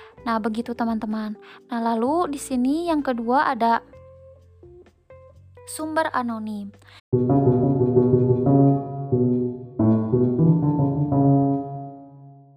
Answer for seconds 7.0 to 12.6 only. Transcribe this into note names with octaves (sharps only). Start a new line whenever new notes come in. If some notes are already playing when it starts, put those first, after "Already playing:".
B2
C#3
B2
C#3
B2
B2
B2
B2
C#3
B2
A2
B2
E3
D3
D3
C#3
D3
C#3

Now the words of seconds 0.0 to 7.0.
Nah, begitu teman-teman. Nah, lalu di sini yang kedua ada sumber anonim.